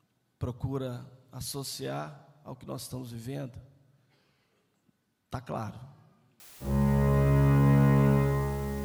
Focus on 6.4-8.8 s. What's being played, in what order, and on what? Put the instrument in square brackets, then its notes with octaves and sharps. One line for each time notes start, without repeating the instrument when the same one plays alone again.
[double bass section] C#2 G#3